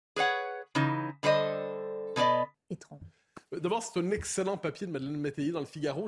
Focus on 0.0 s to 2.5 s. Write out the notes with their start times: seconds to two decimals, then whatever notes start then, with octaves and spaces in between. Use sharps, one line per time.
0.16 G#4 B4 C#5 F#5
0.75 C#3 E3 D#4
1.23 D3 G3 A4 C5 D#5
2.16 B2 B3 D#4 D5 D#5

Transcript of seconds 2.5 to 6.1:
étrange? D'abord, c'est un excellent papier de Madeleine Métayer dans le Figaro.